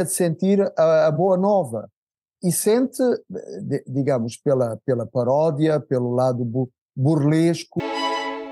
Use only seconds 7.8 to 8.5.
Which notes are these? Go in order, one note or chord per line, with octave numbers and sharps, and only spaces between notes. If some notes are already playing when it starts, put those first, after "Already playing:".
Already playing: C#4 E4 A4
B5